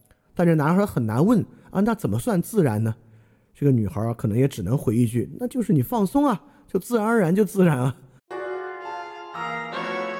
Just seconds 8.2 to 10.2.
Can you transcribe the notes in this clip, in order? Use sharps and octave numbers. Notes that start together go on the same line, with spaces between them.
F4 F#4 G#4 D5
G#4 F5 A5
E3 A#3 F5 A#5 D#6 E6
F3 A3 B3 E4 F#4 C#5 C#6